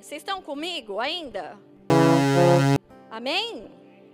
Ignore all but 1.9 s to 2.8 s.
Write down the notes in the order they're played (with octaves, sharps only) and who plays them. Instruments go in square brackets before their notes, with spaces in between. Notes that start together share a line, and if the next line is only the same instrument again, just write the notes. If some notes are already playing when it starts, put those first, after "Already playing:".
Already playing: [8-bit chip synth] C#3 [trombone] E3
[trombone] F3